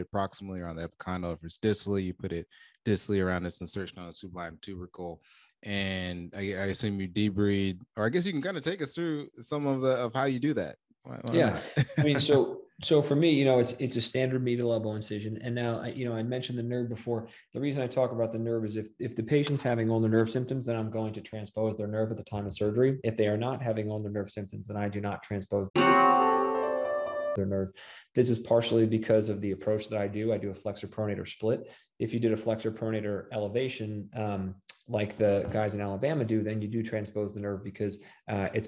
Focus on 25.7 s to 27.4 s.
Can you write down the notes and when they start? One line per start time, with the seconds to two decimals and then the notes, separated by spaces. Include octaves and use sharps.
25.76 F#3 C4 F#4 G4
26.08 G4
26.19 A4
26.29 G4
26.41 A4
26.55 C5
26.62 D5
26.85 D5
27.06 D5